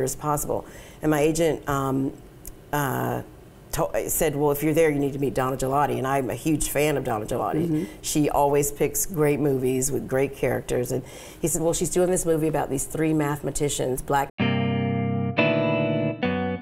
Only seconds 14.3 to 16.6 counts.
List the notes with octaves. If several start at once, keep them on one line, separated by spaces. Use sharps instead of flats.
G2 C3 A#3
D2 A#2 D#3 D4 E4 B4
F#2 B3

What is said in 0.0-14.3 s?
as possible. And my agent um, uh, to- said, "Well, if you're there, you need to meet Donna Gigliotti." And I'm a huge fan of Donna Gigliotti. She always picks great movies with great characters. And he said, "Well, she's doing this movie about these three mathematicians, black